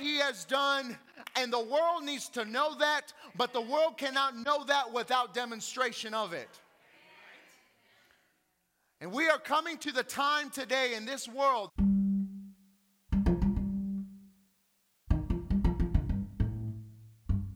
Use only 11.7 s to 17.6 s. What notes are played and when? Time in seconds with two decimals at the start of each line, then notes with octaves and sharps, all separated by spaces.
11.78 G3
13.12 G3
13.26 F3
13.42 G3
13.56 G3
15.10 D#3
15.30 F3
15.50 G3
15.64 F3
15.80 F3
15.94 D3
16.09 G2
16.40 A2
17.29 G2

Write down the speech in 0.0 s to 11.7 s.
He has done. And the world needs to know that, but the world cannot know that without demonstration of it. And we are coming to the time today in this world